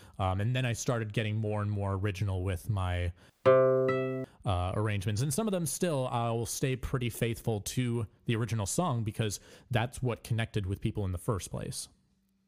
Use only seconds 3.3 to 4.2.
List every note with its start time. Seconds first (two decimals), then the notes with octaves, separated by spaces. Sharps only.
3.46 C3
3.88 E5